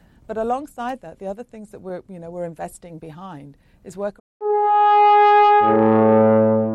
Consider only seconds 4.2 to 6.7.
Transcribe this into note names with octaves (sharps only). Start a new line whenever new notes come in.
G#4
A2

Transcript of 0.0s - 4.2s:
But alongside that, the other things that we're, you know, we're investing behind is work